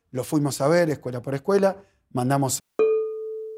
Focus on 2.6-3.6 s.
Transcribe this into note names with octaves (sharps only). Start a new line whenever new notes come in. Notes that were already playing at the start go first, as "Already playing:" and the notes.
A4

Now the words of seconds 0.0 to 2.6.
lo fuimos a ver escuela por escuela, mandamos